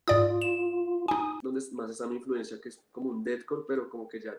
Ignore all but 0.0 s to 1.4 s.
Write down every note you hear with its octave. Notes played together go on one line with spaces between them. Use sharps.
G#2 F4 D5 D#6
E7
D#4 G#5 D#6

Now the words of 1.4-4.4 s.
donde más está mi influencia, que es como un deathcore, pero como que ya ha